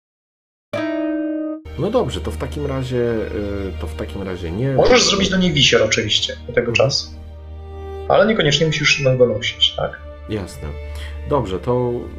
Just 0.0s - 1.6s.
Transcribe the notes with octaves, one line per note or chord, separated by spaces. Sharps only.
D#4 E4 D5